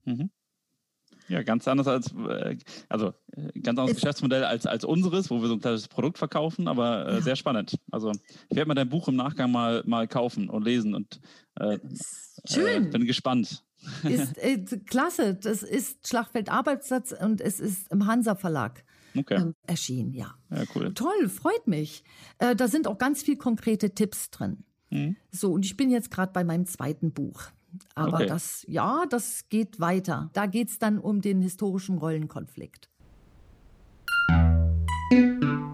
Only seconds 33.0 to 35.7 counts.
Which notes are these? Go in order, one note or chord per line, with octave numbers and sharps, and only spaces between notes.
F6
E2
B5
B3
D3